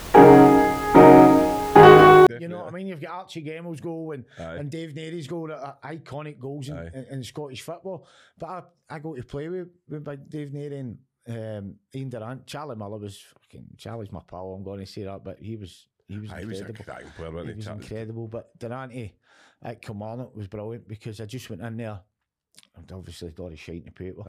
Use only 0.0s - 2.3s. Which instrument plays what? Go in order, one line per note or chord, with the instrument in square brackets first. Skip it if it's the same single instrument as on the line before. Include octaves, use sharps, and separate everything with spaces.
[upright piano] C#3 F#3 D#4 F#4 A#4 [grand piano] G#4
[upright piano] C#3 F#3 D#4 F#4 A#4
[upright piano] G#2 D#3 G#3 D#4 [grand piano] G#4
[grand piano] F#4
F#4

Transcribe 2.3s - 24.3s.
aye, you know what I mean? You've got Archie Gemmill's goal and, Aye. and Dave Narey's goal, uh, iconic goals in, in, in Scottish football. But I, I go to play with, with Dave Narey and um, Ian Durant. Charlie Miller was fucking, Charlie's my pal, I'm going to say that, but he was, he was Aye, he was incredible. player, He was incredible. But Durrant at Kilmarnock was brilliant because I just went in there. And obviously, got a shite in the paper.